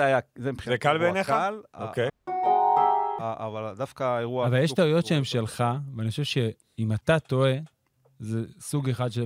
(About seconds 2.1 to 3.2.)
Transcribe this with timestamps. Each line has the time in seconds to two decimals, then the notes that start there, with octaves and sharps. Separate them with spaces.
2.27 F#4
2.43 G#3 F#5 G5 A#5
2.76 G4 G#4 E5 C6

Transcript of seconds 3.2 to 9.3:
אבל דווקא האירוע... אבל יש טעויות שהן שלך, ואני חושב שאם אתה טועה, זה סוג אחד של...